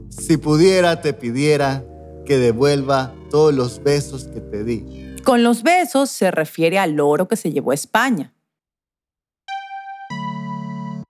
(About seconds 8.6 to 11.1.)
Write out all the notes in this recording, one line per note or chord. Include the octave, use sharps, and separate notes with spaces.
G5
D3 F#3 A3 B5